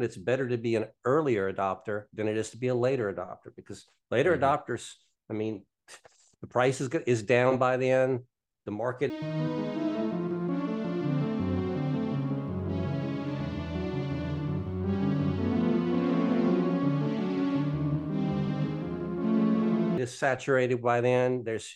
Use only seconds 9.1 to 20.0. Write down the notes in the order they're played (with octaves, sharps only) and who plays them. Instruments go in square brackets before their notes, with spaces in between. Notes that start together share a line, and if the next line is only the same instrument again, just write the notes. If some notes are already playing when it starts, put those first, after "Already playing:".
Already playing: [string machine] D#4
[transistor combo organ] D#3
B3
G#3
E4
A3
F3
F3
[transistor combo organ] C#4 [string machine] D4
[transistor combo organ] A3
F3
[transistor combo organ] D3 [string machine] C4
[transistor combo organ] A3
F#2
[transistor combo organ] F#3 [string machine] C4
[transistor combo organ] D3
A3
C#3
G#3
F#2
[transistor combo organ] E3 [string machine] C#4
[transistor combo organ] C#3
G#3
[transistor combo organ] C#3 [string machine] D4
[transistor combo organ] E2
E2
F#3
C#3
E2
D3
F#2
F#2
[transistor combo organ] G3 [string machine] C#4
[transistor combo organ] D3
F#2
[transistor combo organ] A3 [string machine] B3
[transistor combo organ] F3
F3
[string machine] C4 [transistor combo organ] C#4
[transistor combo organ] A3
F3
[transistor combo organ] F#3 [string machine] C#4
[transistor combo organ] C#4
D3
[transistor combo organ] A3 [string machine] D4
[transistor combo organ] F#3
C#4
D3
D#2
D#2
[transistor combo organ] G3 [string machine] C4
[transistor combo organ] D3
D#2
G#3
F3
F3
[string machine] A3 [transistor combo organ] C#4
[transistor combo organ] G#3
F3
E3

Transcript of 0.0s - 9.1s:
it, it's better to be an earlier adopter than it is to be a later adopter because later Mhm. adopters, I mean, the price is is down by then. The market